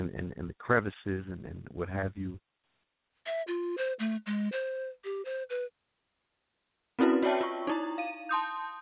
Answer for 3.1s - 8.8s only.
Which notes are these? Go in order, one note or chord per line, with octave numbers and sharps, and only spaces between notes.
E5
F4
C5
A3
G#3
C5
G4
C5
B4
C4 C#4 E4 F#4 B4
F#4 C#5 D5 E5 G5 A5
F4 C#6
D#4 E4 A#5
F5 D#7
A5 C6 D#6 G6